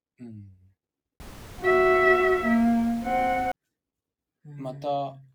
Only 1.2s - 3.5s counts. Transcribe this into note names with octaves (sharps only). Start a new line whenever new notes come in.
F#4 E5
A#3
C4 F#5